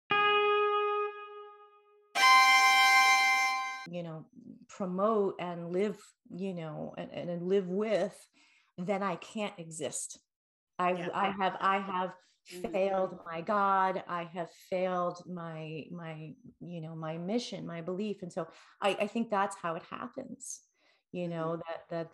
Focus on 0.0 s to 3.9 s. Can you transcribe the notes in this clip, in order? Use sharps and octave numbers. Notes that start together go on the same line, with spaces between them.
G#4
G5 C6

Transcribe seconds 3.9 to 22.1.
you know promote and live you know and, and live with then i can't exist i yeah. i have i have mm-hmm. failed my god i have failed my my you know my mission my belief and so i i think that's how it happens you know mm-hmm. that that